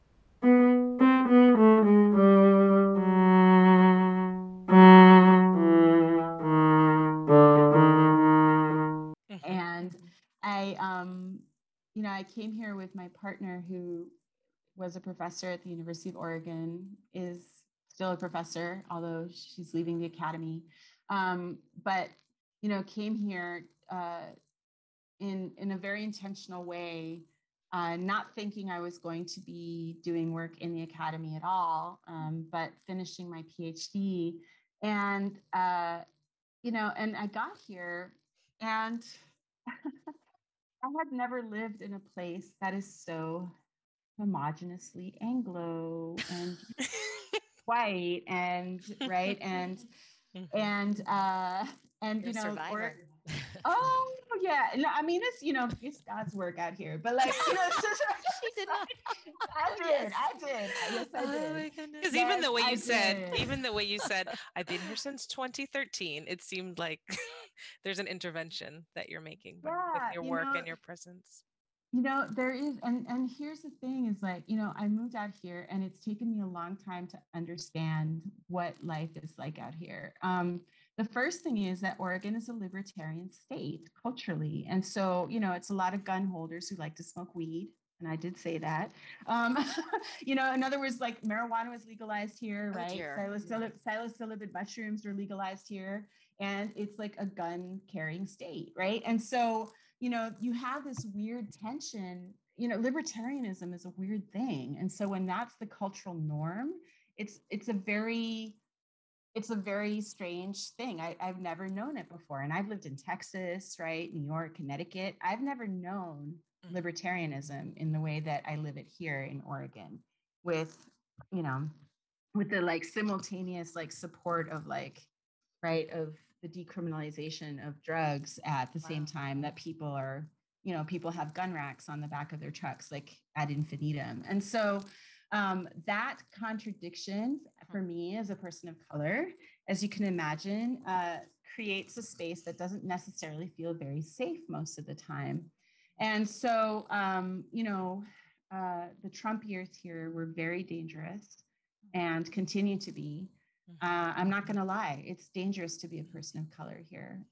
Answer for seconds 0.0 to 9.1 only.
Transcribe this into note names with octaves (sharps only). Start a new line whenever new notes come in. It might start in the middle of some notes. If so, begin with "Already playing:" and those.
B3
C4
B3
A3
G#3
G3
F#3
F#3
E3
D#3
D3
D#3
D#3